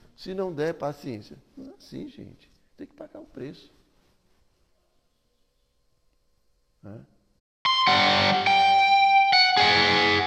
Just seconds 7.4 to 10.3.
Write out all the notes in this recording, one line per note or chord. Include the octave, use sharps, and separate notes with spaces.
C6
G3 F#5
G5
F#5
G#4 F#5